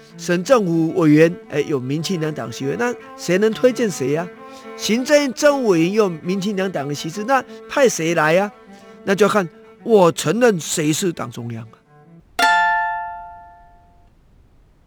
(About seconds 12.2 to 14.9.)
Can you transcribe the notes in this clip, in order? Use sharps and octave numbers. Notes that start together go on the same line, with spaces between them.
F5 A5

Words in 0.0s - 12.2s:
省政府委员，哎，有民青两党席位，那谁能推荐谁呀？行政政务委员有民青两党的席次，那派谁来呀？那就要看我承认谁是党中央啊。